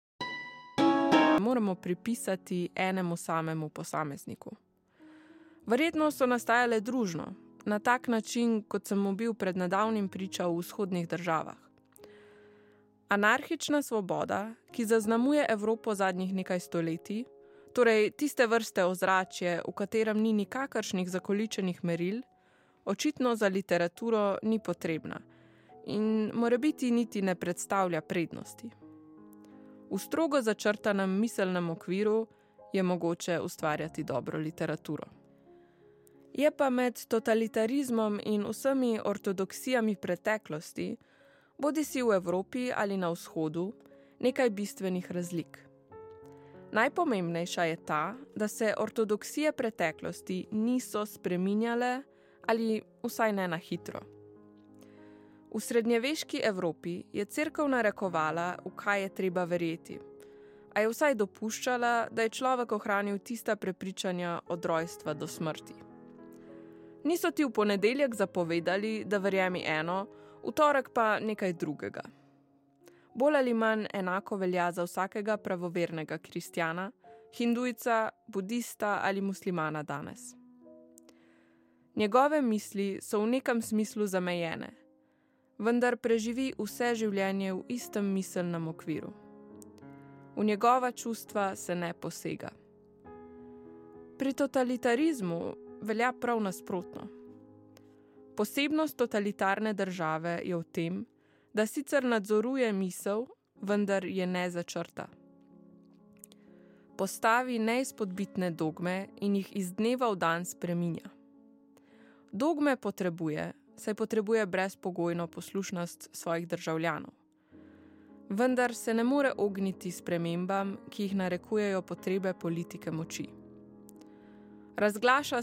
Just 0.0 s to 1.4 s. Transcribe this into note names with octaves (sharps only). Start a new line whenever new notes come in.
B5
C#4 E4
C4 D#4 A#4 C#5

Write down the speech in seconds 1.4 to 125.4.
moremo pripisati enemu samemu posamezniku. Verjetno so nastajale družno, na tak način, kot sem mu bil pred nedavnim priča v vzhodnih državah. Anarhična svoboda, ki zaznamuje Evropo zadnjih nekaj stoletij, torej tiste vrste ozračje, v katerem ni nikakršnih zakoličenih meril, očitno za literaturo ni potrebna in mora biti niti ne predstavlja prednosti. V strogo začrtanem miselnem okviru je mogoče ustvarjati dobro literaturo. Je pa med totalitarizmom in vsemi ortodoksijami preteklosti, bodi si v Evropi ali na vzhodu, nekaj bistvenih razlik. Najpomembnejša je ta, da se ortodoksije preteklosti niso spreminjale ali vsaj ne na hitro. V srednjeveški Evropi je crkva narekovala, v kaj je treba verjeti, a je vsaj dopuščala, da je človek ohranil tista prepričanja od rojstva do smrti. Niso ti v ponedeljek zapovedali, da verjemi eno, v torek pa nekaj drugega. Bolj ali manj enako velja za vsakega pravovernega kristjana, hindujca, budista ali muslimana danes. Njegove misli so v nekem smislu zamejene, vendar preživi vse življenje v istem miselnem okviru. V njegova čustva se ne posega. Pri totalitarizmu velja prav nasprotno. Posebnost totalitarne države je v tem, da sicer nadzoruje misel, vendar je ne začrta. Postavi neizpodbitne dogme in jih iz dneva v dan spreminja. Dogme potrebuje, saj potrebuje brezpogojno poslušnost svojih državljanov. Vendar se ne more ogniti spremembam, ki jih narekujejo potrebe politike moči. Razglaša